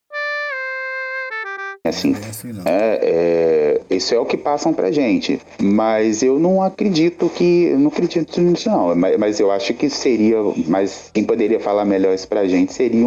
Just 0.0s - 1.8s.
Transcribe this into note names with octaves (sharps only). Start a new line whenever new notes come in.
D5
C5
A4
G4
G4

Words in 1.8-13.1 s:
assim. Não é assim não. É, é, isso é o que passam pra gente. Mas eu não acredito que. Eu não acredito nisso, não. Mas, mas eu acho que seria. Mas quem poderia falar melhor isso pra gente seria